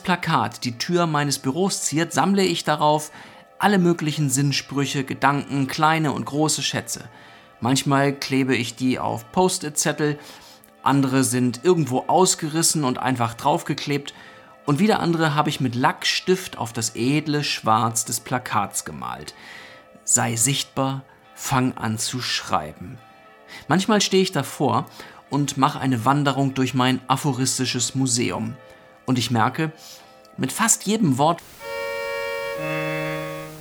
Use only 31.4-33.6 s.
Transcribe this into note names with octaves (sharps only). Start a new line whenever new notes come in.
A#4 C#5
D#3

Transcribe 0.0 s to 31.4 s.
Plakat die Tür meines Büros ziert, sammle ich darauf alle möglichen Sinnsprüche, Gedanken, kleine und große Schätze. Manchmal klebe ich die auf Post-it-Zettel, andere sind irgendwo ausgerissen und einfach draufgeklebt und wieder andere habe ich mit Lackstift auf das edle Schwarz des Plakats gemalt. Sei sichtbar, fang an zu schreiben. Manchmal stehe ich davor und mache eine Wanderung durch mein aphoristisches Museum. Und ich merke, mit fast jedem Wort